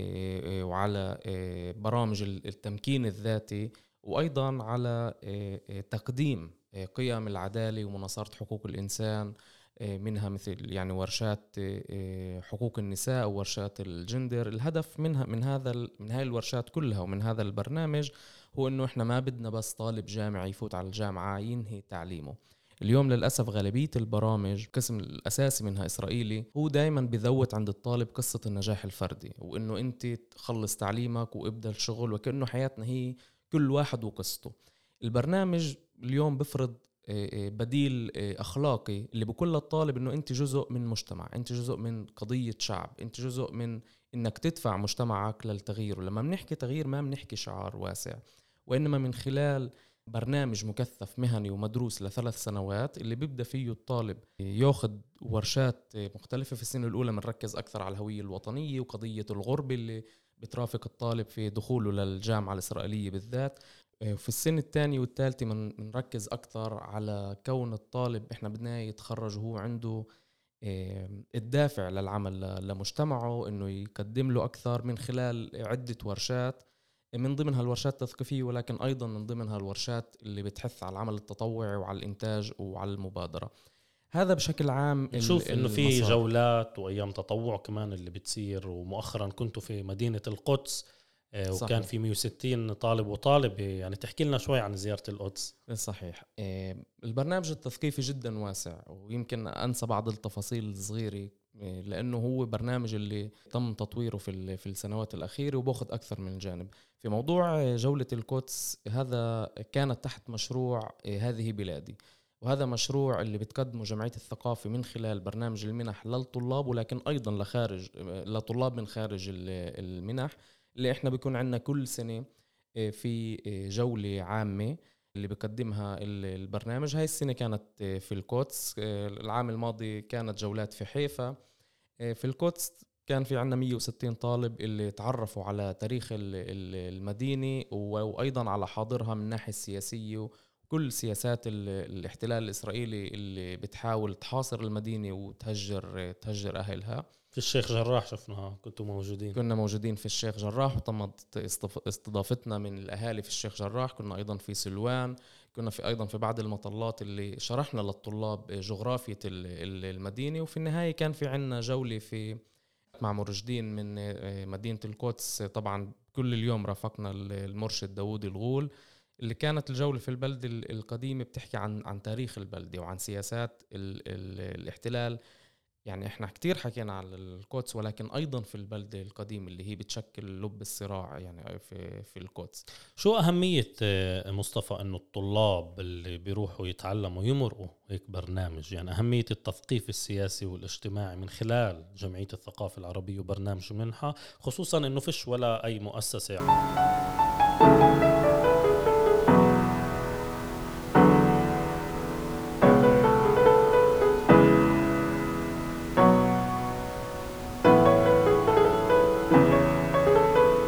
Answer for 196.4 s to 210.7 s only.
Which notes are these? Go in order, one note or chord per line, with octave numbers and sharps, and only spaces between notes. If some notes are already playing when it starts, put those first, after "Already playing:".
Already playing: F#2 C#3
A5
F#5
A5
G#5
D2 C#3 E3 A3 A5
G#5
E5
D5
B4
G#4
A4
G#4
E2 B2 F#3 B4
E2 D3 F#3 B3
C#2 B2 G#3 B3 C#5
B4
A4
G#4
B4
A4
B4
G#4
E2 C#3 E3 G#3 B4
B2 F#3 B3 C#5
A2 E3 B3 B4
C#5
B4
G#4
A4
G#4
A4
B4
E2 C#3 E3 B4
C#5
C#5
G#4
A4
B4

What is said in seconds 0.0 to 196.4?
وعلى برامج التمكين الذاتي وأيضا على تقديم قيم العدالة ومناصرة حقوق الإنسان آه، منها مثل يعني ورشات آه، حقوق النساء وورشات الجندر. الهدف منها من هذا من هاي الورشات كلها ومن هذا البرنامج هو إنه إحنا ما بدنا بس طالب جامعي يفوت على الجامعة ينهي تعليمه. اليوم للأسف غالبية البرامج القسم الأساسي منها إسرائيلي هو دايما بذوت عند الطالب قصة النجاح الفردي وإنه أنت تخلص تعليمك وابدأ الشغل وكأنه حياتنا هي كل واحد وقصته. البرنامج اليوم بفرض آه، آه، بديل آه، أخلاقي اللي بقول للطالب إنه أنت جزء من مجتمع أنت جزء من قضية شعب أنت جزء من إنك تدفع مجتمعك للتغيير. ولما بنحكي تغيير ما بنحكي شعار واسع وإنما من خلال برنامج مكثف مهني ومدروس لثلاث سنوات اللي بيبدأ فيه الطالب ياخذ ورشات مختلفة في السنة الأولى بنركز أكثر على الهوية الوطنية وقضية الغربة اللي بترافق الطالب في دخوله للجامعة الإسرائيلية بالذات. في السنة الثانية والثالثة بنركز أكثر على كون الطالب إحنا بدنا يتخرج وهو عنده الدافع للعمل لمجتمعه إنه يقدم له أكثر من خلال عدة ورشات من ضمنها الورشات التثقيفية ولكن أيضا من ضمنها الورشات اللي بتحث على العمل التطوعي وعلى الإنتاج وعلى المبادرة. هذا بشكل عام نشوف إنه في جولات وأيام تطوع كمان اللي بتصير ومؤخرا كنتوا في مدينة القدس آه، صحيح. وكان في 160 طالب وطالب يعني تحكي لنا شوي عن زيارة القدس. صحيح. آه، البرنامج التثقيفي جدا واسع ويمكن أنسى بعض التفاصيل الصغيرة آه، لأنه هو برنامج اللي تم تطويره في في السنوات الأخيرة وباخذ أكثر من جانب. في موضوع جولة القدس هذا كانت تحت مشروع هذه بلادي. وهذا مشروع اللي بتقدمه جمعية الثقافة من خلال برنامج المنح للطلاب ولكن أيضا لخارج لطلاب من خارج المنح. اللي إحنا بيكون عندنا كل سنة آه، في آه، جولة عامة اللي بقدمها البرنامج. هاي السنة كانت آه، في القدس العام الماضي كانت جولات في حيفا في القدس كان في عندنا 160 طالب اللي تعرفوا على تاريخ المدينة وأيضا على حاضرها من الناحية السياسية وكل سياسات الاحتلال الإسرائيلي اللي بتحاول تحاصر المدينة وتهجر تهجر أهلها. في الشيخ جراح شفناها كنتوا موجودين. كنا موجودين في الشيخ جراح وتمت استضافتنا من الأهالي في الشيخ جراح كنا أيضا في سلوان كنا في أيضا في بعض المطلات اللي شرحنا للطلاب جغرافية المدينة وفي النهاية كان في عنا جولة في مع مرشدين من مدينة القدس. طبعا كل اليوم رافقنا المرشد داوود الغول اللي كانت الجولة في البلدة القديمة بتحكي عن عن تاريخ البلدة وعن سياسات ال ال الاحتلال. يعني إحنا كتير حكينا على القدس ولكن أيضا في البلده القديمه اللي هي بتشكل لب الصراع يعني في في القدس. شو أهمية آه، مصطفى إنه الطلاب اللي بيروحوا يتعلموا يمرقوا هيك برنامج؟ يعني أهمية التثقيف السياسي والاجتماعي من خلال جمعية الثقافة العربية وبرنامج منحة خصوصا إنه فيش ولا أي مؤسسة